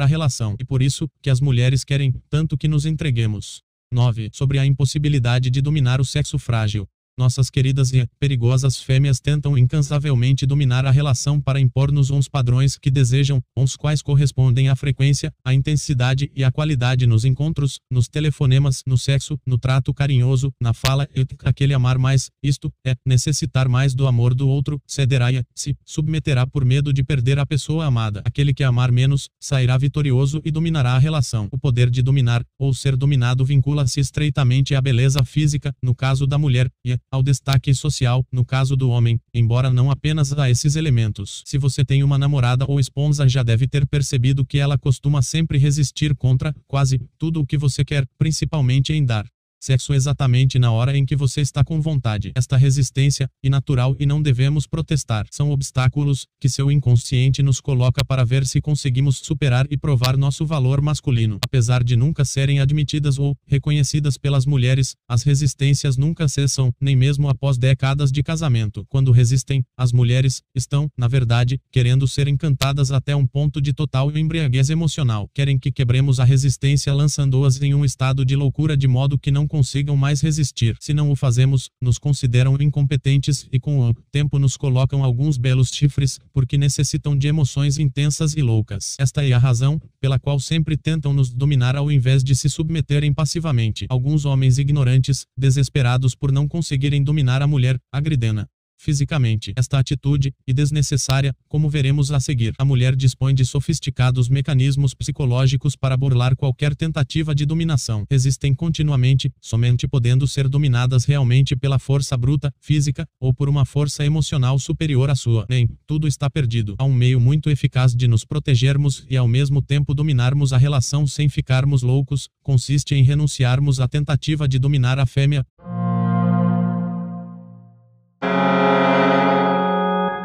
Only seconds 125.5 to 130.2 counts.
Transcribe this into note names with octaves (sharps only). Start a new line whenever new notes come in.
A#2 F3
C#3 F#3 A3 C4 G#4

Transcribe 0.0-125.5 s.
a relação. E por isso que as mulheres querem tanto que nos entreguemos. 9. Sobre a impossibilidade de dominar o sexo frágil. Nossas queridas e perigosas fêmeas tentam incansavelmente dominar a relação para impor-nos uns padrões que desejam, os quais correspondem à frequência, à intensidade e à qualidade nos encontros, nos telefonemas, no sexo, no trato carinhoso, na fala e aquele amar mais, isto é, necessitar mais do amor do outro, cederá e se submeterá por medo de perder a pessoa amada. Aquele que amar menos, sairá vitorioso e dominará a relação. O poder de dominar, ou ser dominado vincula-se estreitamente à beleza física, no caso da mulher, e ao destaque social, no caso do homem, embora não apenas a esses elementos. Se você tem uma namorada ou esposa, já deve ter percebido que ela costuma sempre resistir contra quase tudo o que você quer, principalmente em dar sexo exatamente na hora em que você está com vontade. Esta resistência, e natural e não devemos protestar, são obstáculos que seu inconsciente nos coloca para ver se conseguimos superar e provar nosso valor masculino. Apesar de nunca serem admitidas ou reconhecidas pelas mulheres, as resistências nunca cessam, nem mesmo após décadas de casamento. Quando resistem, as mulheres estão, na verdade, querendo ser encantadas até um ponto de total embriaguez emocional. Querem que quebremos a resistência lançando-as em um estado de loucura de modo que não consigam mais resistir. Se não o fazemos, nos consideram incompetentes e com o tempo nos colocam alguns belos chifres, porque necessitam de emoções intensas e loucas. Esta é a razão pela qual sempre tentam nos dominar ao invés de se submeterem passivamente. Alguns homens ignorantes, desesperados por não conseguirem dominar a mulher, agridena fisicamente. Esta atitude, e desnecessária, como veremos a seguir. A mulher dispõe de sofisticados mecanismos psicológicos para burlar qualquer tentativa de dominação. Existem continuamente, somente podendo ser dominadas realmente pela força bruta, física, ou por uma força emocional superior à sua. Nem, tudo está perdido. Há um meio muito eficaz de nos protegermos e ao mesmo tempo dominarmos a relação sem ficarmos loucos, consiste em renunciarmos à tentativa de dominar a fêmea,